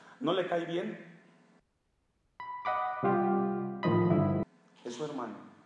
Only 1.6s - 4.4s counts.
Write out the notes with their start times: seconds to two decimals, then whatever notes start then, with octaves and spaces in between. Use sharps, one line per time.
2.40 B5
2.65 D#5 F#5 B5 D6
3.03 C3 G3 F4 G4
3.83 A2 D#3 F3 D#5 B5
4.10 G2 D3 E4